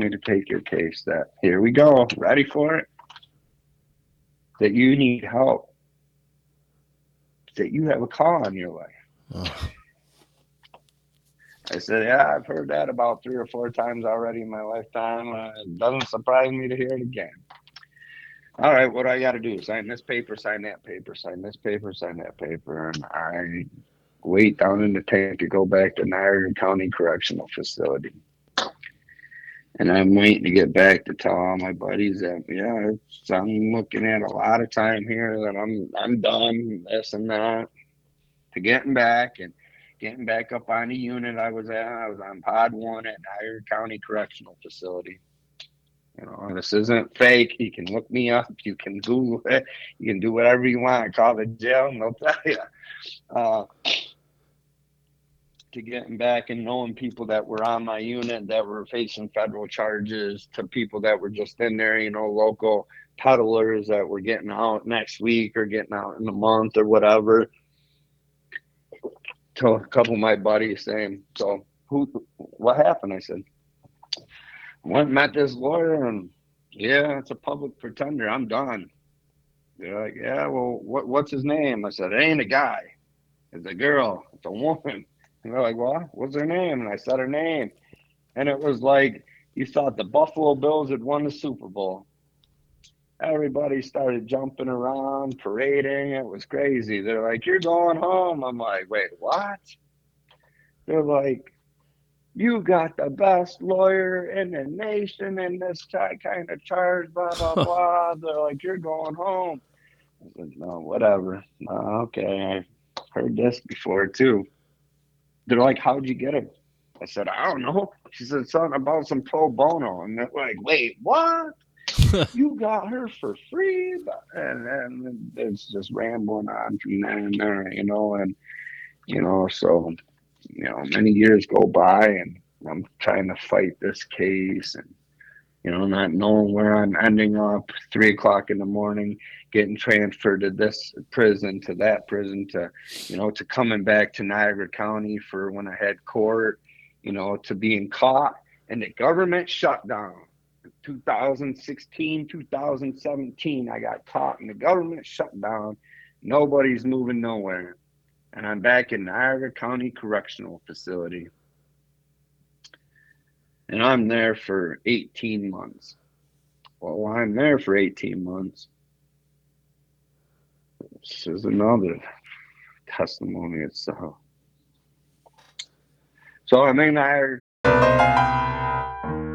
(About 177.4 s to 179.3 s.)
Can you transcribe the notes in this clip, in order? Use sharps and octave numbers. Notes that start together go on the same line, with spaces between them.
C2 B2 B4 D5
C5 D#5
F5 G#5
G5 B5
D#2 D#3